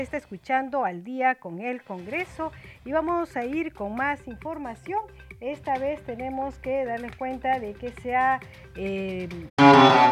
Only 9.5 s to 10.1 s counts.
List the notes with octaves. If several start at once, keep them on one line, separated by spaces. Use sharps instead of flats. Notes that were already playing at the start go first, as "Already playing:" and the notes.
C#3
C3
B2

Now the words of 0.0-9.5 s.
está escuchando al día con el Congreso y vamos a ir con más información. Esta vez tenemos que darles cuenta de que se ha eh,